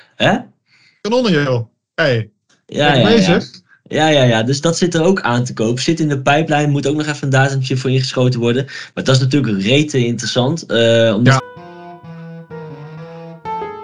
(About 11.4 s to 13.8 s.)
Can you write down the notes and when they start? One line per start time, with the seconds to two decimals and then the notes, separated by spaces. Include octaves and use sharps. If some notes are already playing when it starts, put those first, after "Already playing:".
Already playing: B4
11.57 F3
12.04 E3
12.50 E3 A#4
12.62 D#3
12.70 C#3
12.74 D3
12.86 D#3
12.97 E3
13.45 F3 A4
13.61 G#4